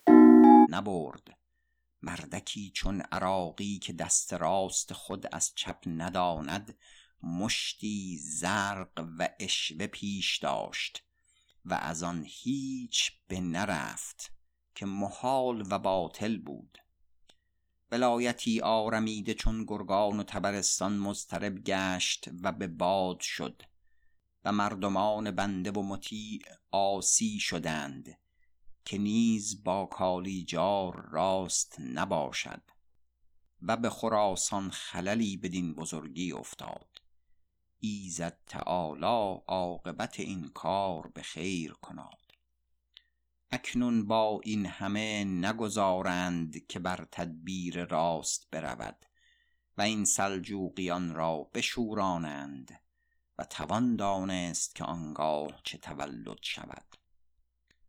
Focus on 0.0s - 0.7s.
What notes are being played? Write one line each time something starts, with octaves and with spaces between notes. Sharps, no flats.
B3 D#4 F#4 F5
G#5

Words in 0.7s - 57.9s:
نبرد. مردکی چون عراقی که دست راست خود از چپ نداند مشتی زرق و اشوه پیش داشت و از آن هیچ به نرفت که محال و باطل بود. ولایتی آرمیده چون گرگان و تبرستان مضطرب گشت و به باد شد و مردمان بنده و مطیع آسی شدند. که نیز با کالیجار راست نباشد و به خراسان خللی بدین بزرگی افتاد. ایزد تعالی عاقبت این کار به خیر کناد. اکنون با این همه نگذارند که بر تدبیر راست برود و این سلجوقیان را بشورانند و توان دانست که آنگاه چه تولد شود.